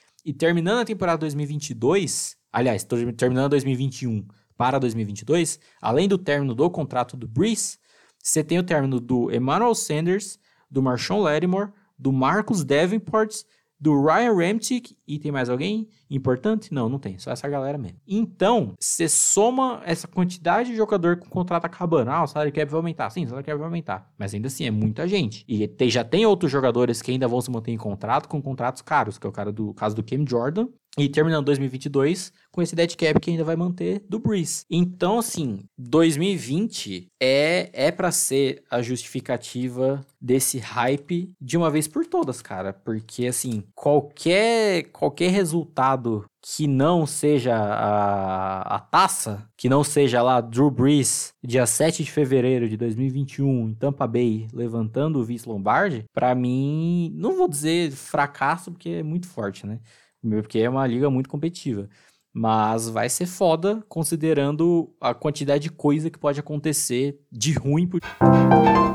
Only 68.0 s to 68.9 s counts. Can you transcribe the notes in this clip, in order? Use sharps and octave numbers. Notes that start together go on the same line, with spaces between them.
C3 E3 G3 C4
E3 G3 A#3 G5
A5
C6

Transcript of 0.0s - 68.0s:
E terminando a temporada 2022, aliás, terminando 2021 para 2022, além do término do contrato do Breeze, você tem o término do Emmanuel Sanders, do Marshawn Lattimore, do Marcus Davenport do Ryan Ramchick e tem mais alguém importante? Não, não tem, só essa galera mesmo. Então, você soma essa quantidade de jogador com contrato acabando. Ah, o salário cap vai aumentar. Sim, o salário cap vai aumentar. Mas ainda assim, é muita gente. E tem, já tem outros jogadores que ainda vão se manter em contrato com contratos caros, que é o cara do caso do Cam Jordan e terminando 2022 com esse dead cap que ainda vai manter do Breeze. Então, assim, 2020 é é para ser a justificativa desse hype de uma vez por todas, cara, porque assim, qualquer qualquer resultado que não seja a, a taça, que não seja lá Drew Brees, dia 7 de fevereiro de 2021, em Tampa Bay, levantando o Vince Lombardi, para mim, não vou dizer fracasso, porque é muito forte, né? Porque é uma liga muito competitiva. Mas vai ser foda considerando a quantidade de coisa que pode acontecer de ruim pro